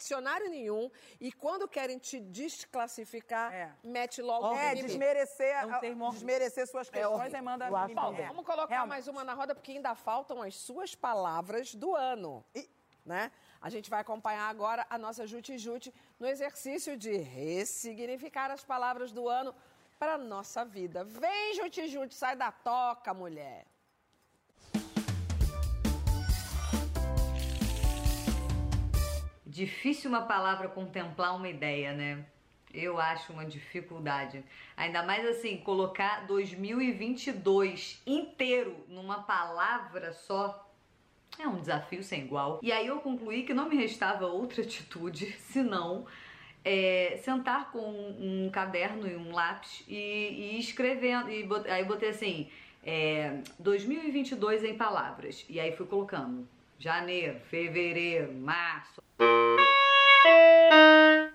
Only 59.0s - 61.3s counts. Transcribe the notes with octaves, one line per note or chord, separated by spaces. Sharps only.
A#2
C#5
E4
D#4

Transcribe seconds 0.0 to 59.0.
dicionário nenhum. E quando querem te desclassificar, É. mete logo É, mimimi. desmerecer, É termo horrível. desmerecer suas questões horrível. e manda mimimi. Vamos colocar Realmente. mais uma na roda, porque ainda faltam as suas palavras do ano. E, né? A gente vai acompanhar agora a nossa Jute Jute no exercício de ressignificar as palavras do ano para nossa vida. Vem, Jute Jute, sai da toca, mulher. Difícil uma palavra contemplar uma ideia, né? Eu acho uma dificuldade. Ainda mais assim, colocar 2022 inteiro numa palavra só é um desafio sem igual. E aí eu concluí que não me restava outra atitude senão é, sentar com um caderno e um lápis e, e escrevendo. E bot- aí botei assim: é, 2022 em palavras. E aí fui colocando. Janeiro, fevereiro, março,